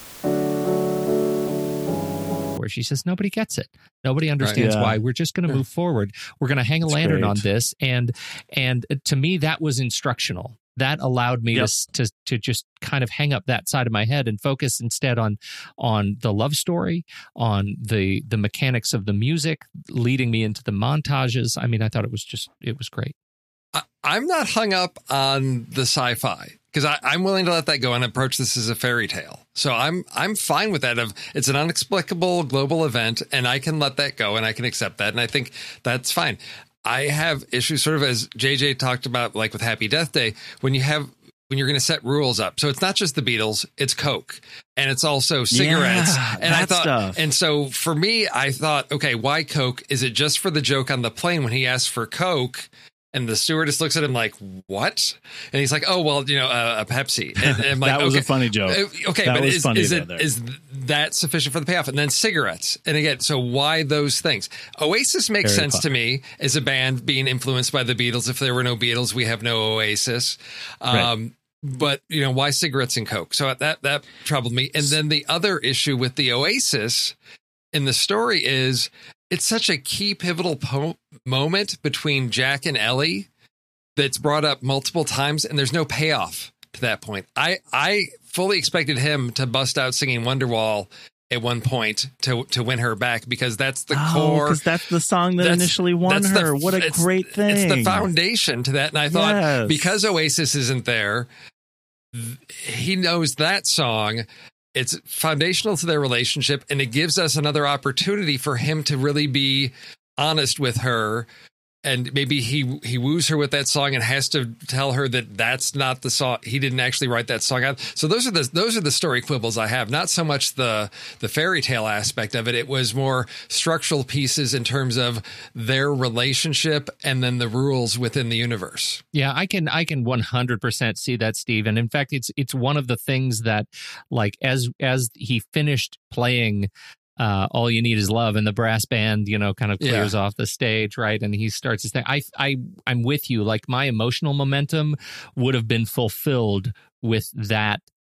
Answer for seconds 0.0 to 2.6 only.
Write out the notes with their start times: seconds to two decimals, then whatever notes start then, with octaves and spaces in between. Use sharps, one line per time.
0.23 D3 F#3 A3 D4 F#4
0.64 D3 F#3 A3 D4 F#4
1.06 D3 F#3 A3 D4 F#4
1.47 D3 F#3 A3 D4 F#4
1.87 G2 E3 G#3 C#4
2.28 E3 G#3 C#4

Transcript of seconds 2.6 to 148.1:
Where she says, "Nobody gets it. Nobody understands Yeah. why. We're just going to move forward. We're going to hang a That's lantern on this." And and to me, that was instructional. That allowed me Yep. to to to just kind of hang up that side of my head and focus instead on on the love story, on the the mechanics of the music, leading me into the montages. I mean, I thought it was just it was great. I, I'm not hung up on the sci-fi because I'm willing to let that go and approach this as a fairy tale. So I'm I'm fine with that. Of it's an inexplicable global event, and I can let that go and I can accept that, and I think that's fine. I have issues, sort of as JJ talked about, like with Happy Death Day, when you have when you're going to set rules up. So it's not just the Beatles, it's Coke, and it's also cigarettes. Yeah, and I thought, stuff. and so for me, I thought, okay, why Coke? Is it just for the joke on the plane when he asked for Coke? And the stewardess looks at him like, "What?" And he's like, "Oh, well, you know, uh, a Pepsi." And, and like, That was a funny joke. Uh, Okay, That but is, funny is though it there. is that sufficient for the payoff? And then cigarettes. And again, so why those things? Oasis makes Harry sense Potter. to me as a band being influenced by the Beatles. If there were no Beatles, we have no Oasis. Um, But you know why cigarettes and Coke? So that that troubled me. And then the other issue with the Oasis in the story is it's such a key pivotal po- moment between Jack and Ellie that's brought up multiple times, and there's no payoff to that point. I I fully expected him to bust out singing Wonderwall at one point to to win her back because that's the oh, core. because that's the song that initially won that's the- her. what a great thing! It's the foundation to that, and I thought Yes. because Oasis isn't there, th- he knows that song. It's foundational to their relationship, and it gives us another opportunity for him to really be honest with her. And maybe he he woos her with that song and has to tell her that that's not the song. He didn't actually write that song out. So those are the those are the story quibbles I have. Not so much the the fairy tale aspect of it. It was more structural pieces in terms of their relationship and then the rules within the universe. Yeah, I can I can 100% see that Steve and in fact it's it's one of the things that like as as he finished playing uh all you need is love and the brass band you know kind of clears off the stage right? And he starts his thing. I I I'm with you. Like my emotional momentum would have been fulfilled with that